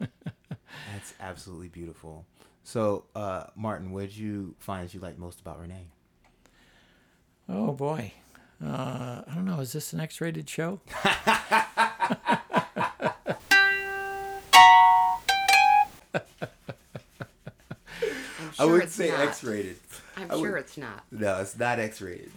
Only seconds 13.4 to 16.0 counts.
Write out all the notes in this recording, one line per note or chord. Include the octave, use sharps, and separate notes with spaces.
G4
F#5 A#5 B5 C#6
G5
G5 G#5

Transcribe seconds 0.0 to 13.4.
That's absolutely beautiful. So uh, Martin, what did you find that you liked most about Renee? Oh boy. Uh, I don't know. Is this an X-rated show?